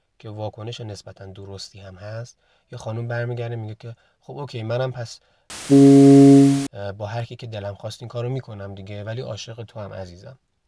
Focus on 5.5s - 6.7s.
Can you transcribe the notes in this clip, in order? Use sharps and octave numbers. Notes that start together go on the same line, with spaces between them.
C#3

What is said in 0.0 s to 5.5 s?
که واکنش نسبتا درستی هم هست یه خانم برمیگرده میگه که خب اوکی منم پس